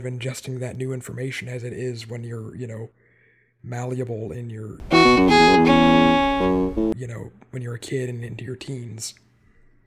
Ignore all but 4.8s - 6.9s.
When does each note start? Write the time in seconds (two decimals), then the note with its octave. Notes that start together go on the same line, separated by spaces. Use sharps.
4.92 E3 F#4
5.04 B2
5.17 F#2
5.29 E2 G#4
5.39 E2
5.48 F#2
5.57 E2
5.66 C#4
6.40 F#2
6.77 A2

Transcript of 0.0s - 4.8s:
of ingesting that new information as it is when you're, you know, malleable in your,